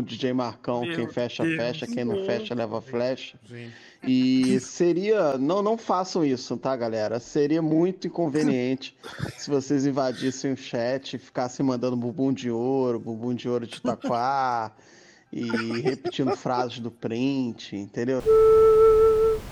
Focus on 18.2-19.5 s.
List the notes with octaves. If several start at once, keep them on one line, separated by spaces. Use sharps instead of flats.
A4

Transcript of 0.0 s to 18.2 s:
o DJ Marcão. Meu quem fecha, Deus. fecha, quem não fecha, leva flecha. Sim. E seria. Não, não façam isso, tá, galera? Seria muito inconveniente se vocês invadissem o chat, ficassem mandando bumbum de ouro, bumbum de ouro de taquá. E repetindo frases do print, entendeu?